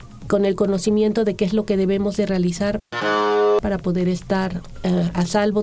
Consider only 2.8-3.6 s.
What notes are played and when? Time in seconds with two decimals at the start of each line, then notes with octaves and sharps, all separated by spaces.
2.92 A#2
3.01 G#2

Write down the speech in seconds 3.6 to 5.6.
para poder estar eh, a salvo